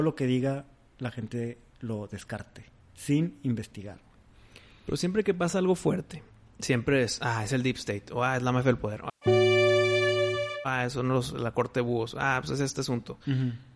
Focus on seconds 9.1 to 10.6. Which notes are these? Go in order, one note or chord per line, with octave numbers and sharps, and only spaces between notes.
A2 F#4 D5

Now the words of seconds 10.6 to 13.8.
ah, son los, la corte de búhos, ah, pues es este asunto.